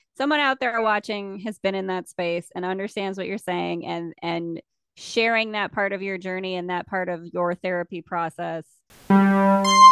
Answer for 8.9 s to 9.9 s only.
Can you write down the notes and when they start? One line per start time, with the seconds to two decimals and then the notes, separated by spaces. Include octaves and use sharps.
9.10 G3
9.64 C6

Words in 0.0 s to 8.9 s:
someone out there watching has been in that space and understands what you're saying and, and sharing that part of your journey and that part of your therapy process